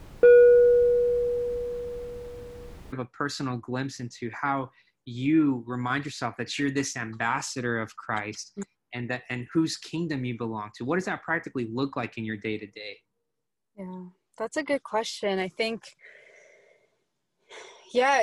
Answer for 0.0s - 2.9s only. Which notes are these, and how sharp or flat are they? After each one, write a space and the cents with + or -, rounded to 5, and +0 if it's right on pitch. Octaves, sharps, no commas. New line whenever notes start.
B4 -35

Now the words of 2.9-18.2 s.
of a personal glimpse into how you remind yourself that you're this ambassador of Christ mm. and that and whose kingdom you belong to? What does that practically look like in your day to day yeah that's a good question. I think yeah